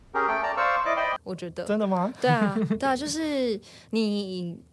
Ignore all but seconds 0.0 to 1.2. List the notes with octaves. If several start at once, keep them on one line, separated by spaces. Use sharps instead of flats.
C#4 G4 G#4 A#4
A3 A4 G5
D5 A5 A#5
C5 D5 F5 C#6 E6
E4 D5 D#5 D6
C5 D5 D#5 G5 B5 C6